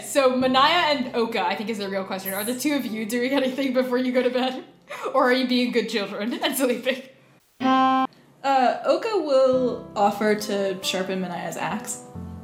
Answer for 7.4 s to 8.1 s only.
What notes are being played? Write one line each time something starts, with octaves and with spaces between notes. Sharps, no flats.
C4